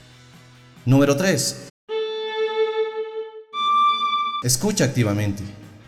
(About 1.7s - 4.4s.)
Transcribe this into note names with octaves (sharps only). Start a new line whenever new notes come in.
A4
D6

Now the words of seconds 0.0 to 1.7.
Número 3.